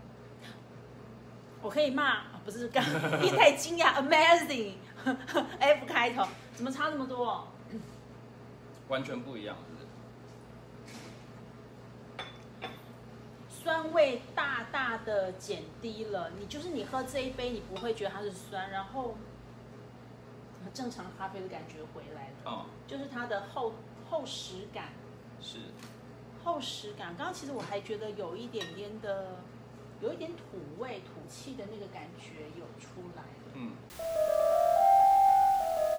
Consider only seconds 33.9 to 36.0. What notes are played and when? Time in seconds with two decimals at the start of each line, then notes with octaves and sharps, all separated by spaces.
33.99 E5
34.16 D#5
34.28 D5
34.40 E5
34.52 F5
34.76 G5
34.88 G5
35.00 G#5
35.12 G5
35.28 F#5
35.60 E5
35.77 D#5